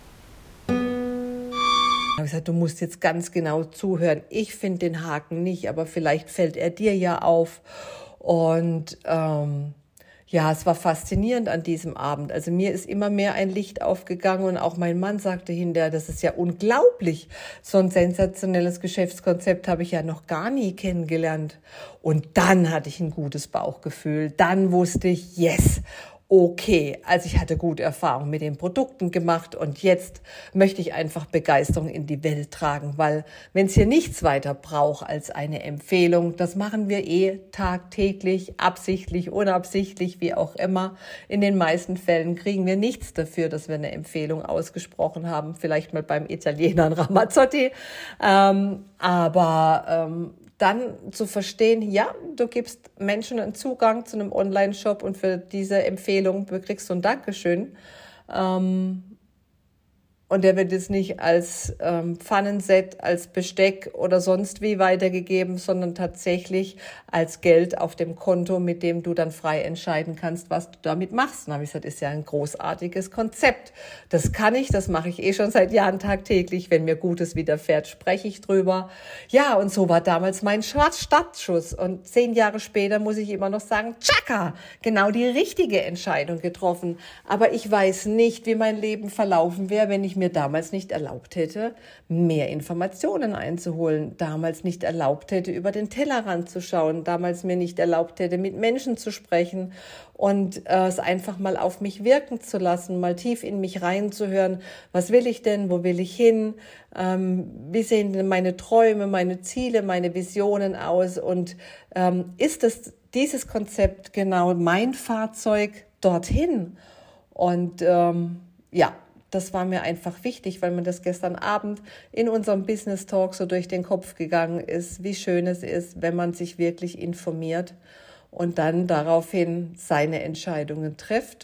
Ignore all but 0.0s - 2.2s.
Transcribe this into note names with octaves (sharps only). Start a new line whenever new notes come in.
B3
C#6 D6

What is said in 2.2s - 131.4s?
habe gesagt, du musst jetzt ganz genau zuhören. Ich finde den Haken nicht, aber vielleicht fällt er dir ja auf. Und ähm, ja, es war faszinierend an diesem Abend. Also mir ist immer mehr ein Licht aufgegangen und auch mein Mann sagte hinterher, das ist ja unglaublich. So ein sensationelles Geschäftskonzept habe ich ja noch gar nie kennengelernt. Und dann hatte ich ein gutes Bauchgefühl. Dann wusste ich, yes okay. Also ich hatte gute Erfahrungen mit den Produkten gemacht und jetzt möchte ich einfach Begeisterung in die Welt tragen, weil wenn es hier nichts weiter braucht als eine Empfehlung, das machen wir eh tagtäglich, absichtlich, unabsichtlich, wie auch immer. In den meisten Fällen kriegen wir nichts dafür, dass wir eine Empfehlung ausgesprochen haben, vielleicht mal beim Italiener Ramazzotti. Ähm, aber ähm, dann zu verstehen, ja, du gibst Menschen einen Zugang zu einem Online-Shop und für diese Empfehlung bekriegst du ein Dankeschön. Ähm, und der wird jetzt nicht als ähm, Pfannenset, als Besteck oder sonst wie weitergegeben, sondern tatsächlich als Geld auf dem Konto, mit dem du dann frei entscheiden kannst, was du damit machst. Und habe ich gesagt, ist ja ein großartiges Konzept. Das kann ich, das mache ich eh schon seit Jahren tagtäglich. Wenn mir Gutes widerfährt, spreche ich drüber. Ja, und so war damals mein Startschuss. Und zehn Jahre später muss ich immer noch sagen, tschakka, genau die richtige Entscheidung getroffen. Aber ich weiß nicht, wie mein Leben verlaufen wäre, wenn ich mir damals nicht erlaubt hätte, mehr Informationen einzuholen, damals nicht erlaubt hätte, über den Tellerrand zu schauen, damals mir nicht erlaubt hätte, mit Menschen zu sprechen und äh, es einfach mal auf mich wirken zu lassen, mal tief in mich reinzuhören, was will ich denn, wo will ich hin, ähm, wie sehen denn meine Träume, meine Ziele, meine Visionen aus? Und ähm, ist es dieses Konzept genau mein Fahrzeug dorthin? Und ähm, ja, das war mir einfach wichtig, weil mir das gestern Abend in unserem Business Talk so durch den Kopf gegangen ist, wie schön es ist, wenn man sich wirklich informiert und dann daraufhin seine Entscheidungen trifft.